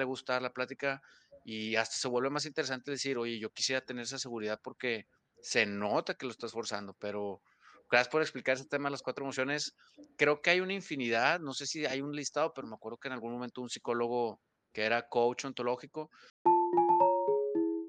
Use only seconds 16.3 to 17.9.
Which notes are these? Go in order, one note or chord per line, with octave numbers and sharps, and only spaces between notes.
F4 A5
F4 G#5
A5
C#5 A#5
G#4
E4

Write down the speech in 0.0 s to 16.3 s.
gusta la plática y hasta se vuelve más interesante decir, oye, yo quisiera tener esa seguridad porque se nota que lo estás forzando, pero gracias por explicar ese tema de las cuatro emociones. Creo que hay una infinidad, no sé si hay un listado, pero me acuerdo que en algún momento un psicólogo que era coach ontológico,